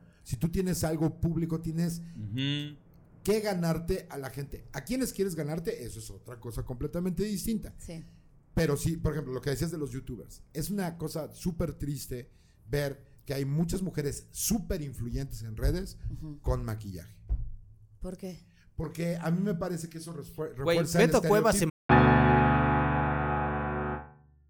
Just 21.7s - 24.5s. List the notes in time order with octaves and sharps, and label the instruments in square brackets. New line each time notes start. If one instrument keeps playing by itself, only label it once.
[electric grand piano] D2 B2 G#5 A6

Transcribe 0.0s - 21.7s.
si tú tienes algo público, tienes Ujú. que ganarte a la gente. ¿A quiénes quieres ganarte? Eso es otra cosa completamente distinta. Sí. Pero sí, por ejemplo, lo que decías de los youtubers. Es una cosa súper triste ver que hay muchas mujeres súper influyentes en redes con maquillaje. ¿Por qué? Porque a mí me parece que eso refuer- Güey, refuerza el Beto Cueva se estereotipo.